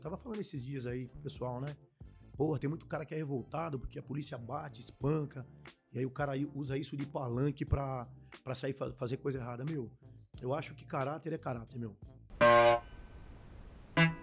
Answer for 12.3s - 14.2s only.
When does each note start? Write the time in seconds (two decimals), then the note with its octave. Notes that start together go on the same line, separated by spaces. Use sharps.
12.41 A#2
13.97 E3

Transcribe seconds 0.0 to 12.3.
Eu tava falando esses dias aí pro pessoal, né? Porra, tem muito cara que é revoltado porque a polícia bate, espanca. E aí o cara usa isso de palanque pra, pra sair fa- fazer coisa errada. Meu, eu acho que caráter é caráter, meu.